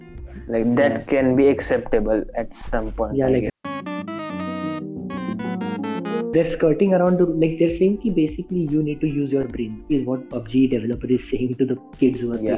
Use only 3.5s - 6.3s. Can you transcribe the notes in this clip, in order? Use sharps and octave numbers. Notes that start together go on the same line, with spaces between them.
G#1 C#4
F#3
D4
G#2
E4
D#3 D#4
F#2 D4
D#4
B3
D#3
G3
B1
B1 C#4
C4
A2
B3
F#3
G#2 A#3
C#4
A3
F3
G#3
A#3